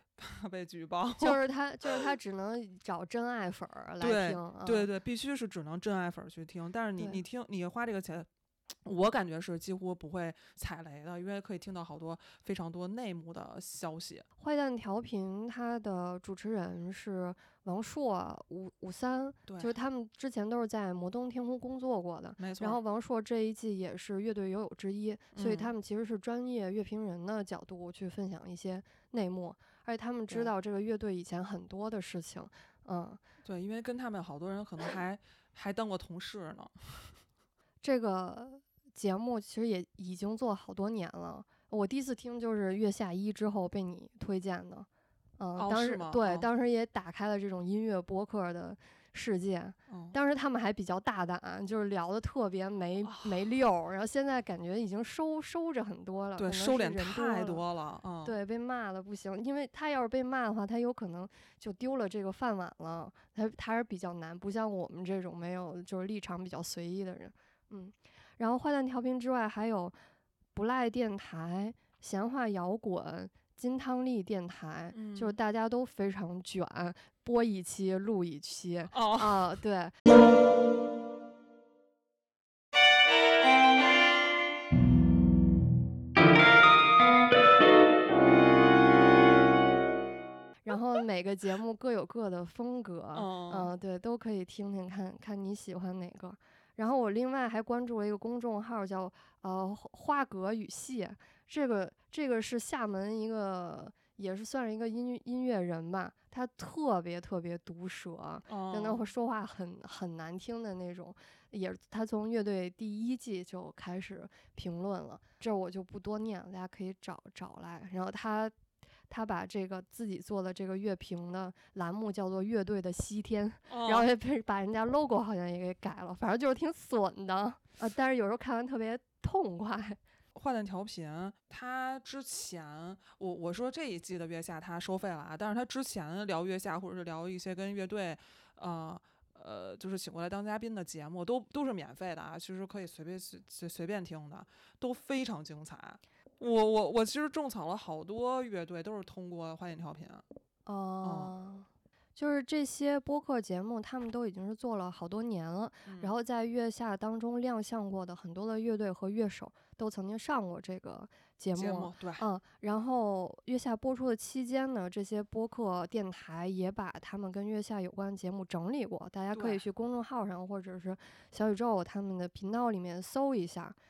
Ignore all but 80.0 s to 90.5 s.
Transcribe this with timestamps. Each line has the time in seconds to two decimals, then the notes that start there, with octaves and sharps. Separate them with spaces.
80.06 A#3 D4 A#4 B4 D5 F5
82.73 D5 F#5
83.08 E4 A#4
83.41 C4 G5
83.77 D4 F4
84.72 B1 E2
86.17 D3 D#3 F3 E4 G4
86.36 A#4 F5
86.63 D#6
87.00 B3 F5
87.32 B4 D5 E6
87.60 D#4 F#4 A4 D#5 F5
88.09 C2 C#4 F4 D#5 F#5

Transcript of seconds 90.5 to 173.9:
然后每个节目各有各的风格，嗯，对，都可以听听看看你喜欢哪个。然后我另外还关注了一个公众号，叫呃花格与蟹，这个这个是厦门一个。也是算是一个音音乐人吧，他特别特别毒舌，真的会说话很很难听的那种。也他从乐队第一季就开始评论了，这我就不多念了，大家可以找找来。然后他 他把这个自己做的这个乐评的栏目叫做“乐队的西天”，然后也被把人家 logo 好像也给改了，反正就是挺损的啊。但是有时候看完特别痛快。坏蛋调频，他之前我我说这一季的月下他收费了啊，但是他之前聊月下或者是聊一些跟乐队，呃呃，就是请过来当嘉宾的节目，都都是免费的啊，其实可以随便随随随便听的，都非常精彩。我我我其实种草了好多乐队，都是通过坏蛋调频。哦。就是这些播客节目，他们都已经是做了好多年了。然后在月下当中亮相过的很多的乐队和乐手，都曾经上过这个节目。对，嗯。然后月下播出的期间呢，这些播客电台也把他们跟月下有关的节目整理过，大家可以去公众号上或者是小宇宙他们的频道里面搜一下，